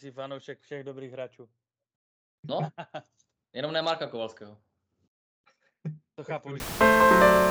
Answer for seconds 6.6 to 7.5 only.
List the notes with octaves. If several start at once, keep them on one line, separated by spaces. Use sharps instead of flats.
A3 C5
C5
F#3
D5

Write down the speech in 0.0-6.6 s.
jsi fanoušek všech dobrých hráčů. No, jenom ne Marka Kovalského. To chápu, to už